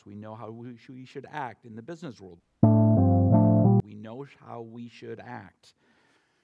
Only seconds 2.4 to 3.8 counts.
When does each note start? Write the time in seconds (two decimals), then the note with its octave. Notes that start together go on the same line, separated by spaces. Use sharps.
2.63 A2 A3 D4
2.97 G2 F3 C4
3.30 A2 F3 A3 D4
3.64 A#2 G3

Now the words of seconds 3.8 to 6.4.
We know how we should act.